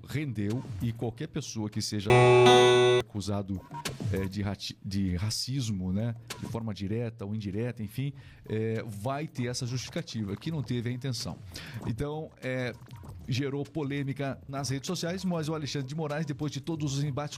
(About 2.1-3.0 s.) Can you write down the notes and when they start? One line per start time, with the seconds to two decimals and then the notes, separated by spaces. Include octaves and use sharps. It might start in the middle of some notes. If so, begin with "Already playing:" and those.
Already playing: B2 G#3
2.46 B3